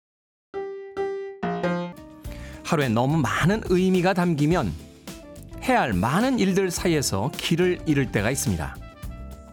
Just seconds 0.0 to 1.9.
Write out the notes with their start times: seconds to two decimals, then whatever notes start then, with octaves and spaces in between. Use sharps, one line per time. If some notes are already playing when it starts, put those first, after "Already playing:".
0.54 G4
0.97 G4
1.43 A#1
1.63 F3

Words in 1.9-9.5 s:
하루에 너무 많은 의미가 담기면 해야 할 많은 일들 사이에서 길을 잃을 때가 있습니다.